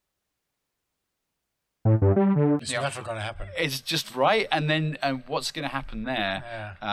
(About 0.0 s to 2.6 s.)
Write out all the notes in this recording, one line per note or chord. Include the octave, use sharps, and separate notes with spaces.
A2
G2
G3
D3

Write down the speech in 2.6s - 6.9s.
It's never going to happen. It's just right, and then and what's going to happen there? Yeah.